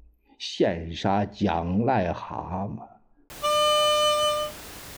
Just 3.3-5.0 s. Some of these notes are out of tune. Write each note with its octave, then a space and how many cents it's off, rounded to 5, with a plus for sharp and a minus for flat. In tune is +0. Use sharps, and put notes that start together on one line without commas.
D5 +40